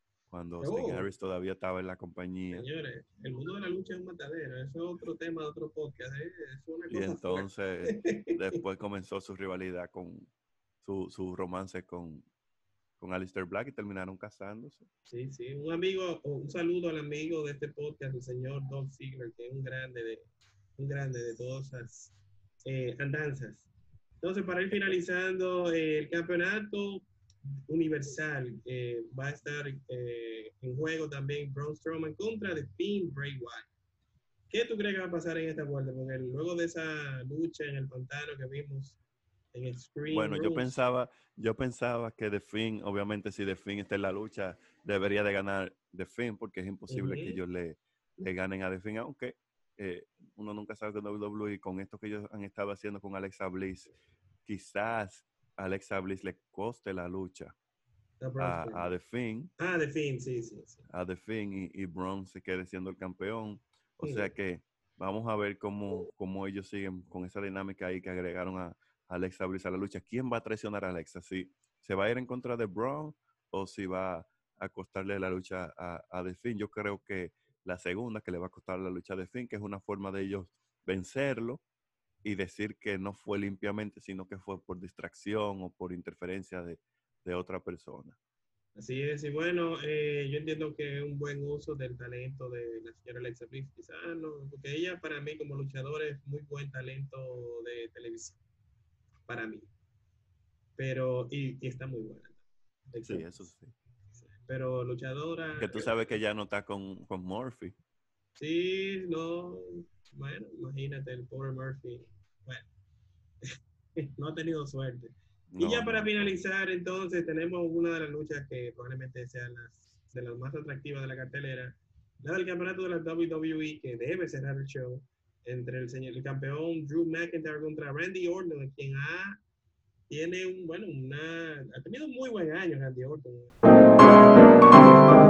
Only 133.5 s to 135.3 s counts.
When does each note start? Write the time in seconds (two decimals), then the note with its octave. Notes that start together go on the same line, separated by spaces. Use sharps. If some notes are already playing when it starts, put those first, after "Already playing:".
133.63 A#2 F#3 A3 C4 D#4
133.99 B2 G#3 C#4 E4 C6
134.35 B2 F#3 A#3 D4
134.62 C#6
134.72 D3 G3 C4 E4 C6
135.08 C3 D#3 G#3 D6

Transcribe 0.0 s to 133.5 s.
cuando Oh. Austin Harris todavía estaba en la compañía. Señores, el mundo de la lucha es un matadero, eso es otro tema de otro podcast, ¿eh? es una Y entonces después comenzó su rivalidad con su, su romance con, con Alistair Black y terminaron casándose. Sí, sí, un amigo, un saludo al amigo de este podcast, el señor Don Ziegler, que es un grande de, un grande de todas esas eh, andanzas. Entonces, para ir finalizando, eh, el campeonato universal eh, va a estar eh, en juego también Braun Strowman contra The Fiend Bray Wyatt. ¿Qué tú crees que va a pasar en esta vuelta? Porque luego de esa lucha en el pantano que vimos en Bueno, yo pensaba, yo pensaba que The Finn, obviamente si The Finn está en la lucha, debería de ganar The Finn, porque es imposible que ellos le, le ganen a The Finn, aunque eh, uno nunca sabe con WWE, con esto que ellos han estado haciendo con Alexa Bliss, quizás Alexa Bliss le coste la lucha A a, The Finn, Ah, de fin, sí, sí, sí. a The Finn y, y Braun se quede siendo el campeón. O Sí. sea que vamos a ver cómo, cómo ellos siguen con esa dinámica ahí que agregaron a Alexa Bliss a la lucha. ¿Quién va a traicionar a Alexa? ¿Si se va a ir en contra de Braun o si va a costarle la lucha a, a The? Yo creo que la segunda, que le va a costar la lucha a The que es una forma de ellos vencerlo y decir que no fue limpiamente, sino que fue por distracción o por interferencia de, de otra persona. Así es, y bueno, eh, yo entiendo que es un buen uso del talento de la señora Alexa Bliss, quizás no, porque ella para mí como luchadora es muy buen talento de televisión, para mí. Pero, y, y está muy buena. Sí, eso sí. Pero luchadora... Que tú sabes que ya no está con, con Murphy. Sí, no, bueno, imagínate, el pobre Murphy, bueno, no ha tenido suerte. y No, ya para no. finalizar, entonces, tenemos una de las luchas que probablemente sean las de las más atractivas de la cartelera, la del campeonato de la WWE, que debe cerrar el show, entre el señor, el campeón Drew McIntyre contra Randy Orton, quien ha, tiene un, bueno, una, ha tenido un muy buen año Randy Orton,